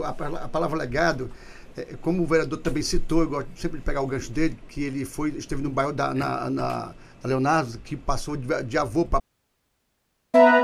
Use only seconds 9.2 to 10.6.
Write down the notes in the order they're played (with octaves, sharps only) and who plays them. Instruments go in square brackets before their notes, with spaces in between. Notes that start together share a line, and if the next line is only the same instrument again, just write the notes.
[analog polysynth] B3 B4 A#5 [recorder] E5